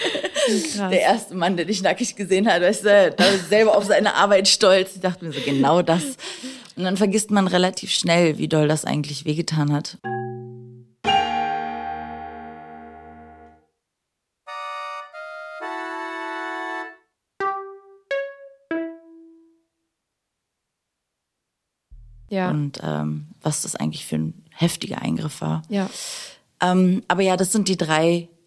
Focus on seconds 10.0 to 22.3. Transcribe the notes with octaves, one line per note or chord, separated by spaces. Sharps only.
B2 A3 F#4 G5 G#6
D#2 G#4 G5 F7
D5 F#5 A#5 D#6
D#5 F5
E4 F#4 A4 F#5 A5
G4
C#5
E4
D#1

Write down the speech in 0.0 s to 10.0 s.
Krass. Der erste Mann, der dich nackig gesehen hat, weißt du, da ist selber auf seine Arbeit stolz. Ich dachte mir so, genau das. Und dann vergisst man relativ schnell, wie doll das eigentlich wehgetan hat.